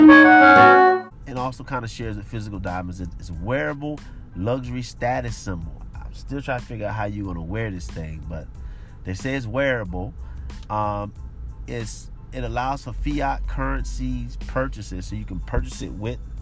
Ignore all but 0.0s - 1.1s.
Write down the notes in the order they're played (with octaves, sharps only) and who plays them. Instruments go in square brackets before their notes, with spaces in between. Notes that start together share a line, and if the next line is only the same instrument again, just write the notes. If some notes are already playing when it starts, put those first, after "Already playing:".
Already playing: [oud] D#4
[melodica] C#5
F#5
C#4
[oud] B3 [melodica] F#4